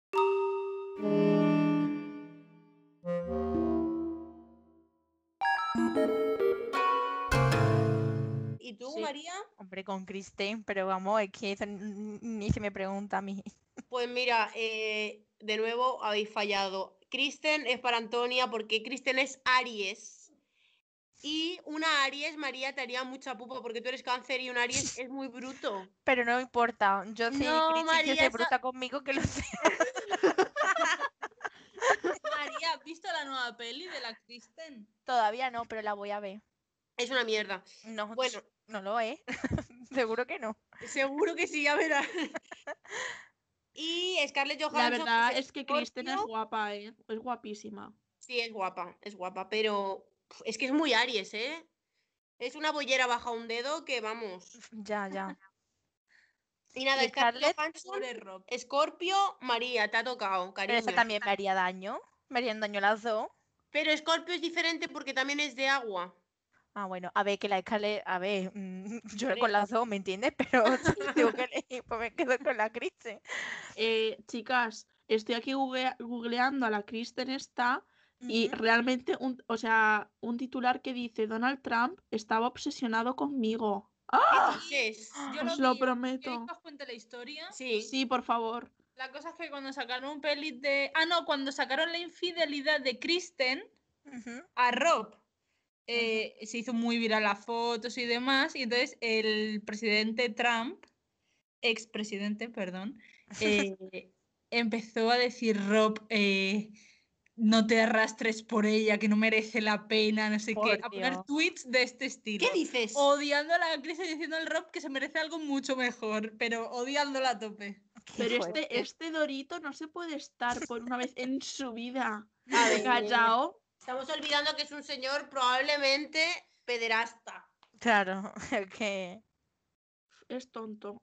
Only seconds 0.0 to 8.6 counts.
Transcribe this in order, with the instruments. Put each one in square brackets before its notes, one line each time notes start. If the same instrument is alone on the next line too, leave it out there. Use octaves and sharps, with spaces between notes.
[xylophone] G4 A#5 D#6
[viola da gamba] E3 D4 [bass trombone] G#3
[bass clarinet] F3
D#2
[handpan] E4
[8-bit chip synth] G5 A#5 G#6
E6
A#3 E4
C#4 A4 D#5
A4
G4 A#4
[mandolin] C#4 F#4 B4
[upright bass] C3 [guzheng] A#3 C#4 C5 [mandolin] F#6
[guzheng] A2 C#3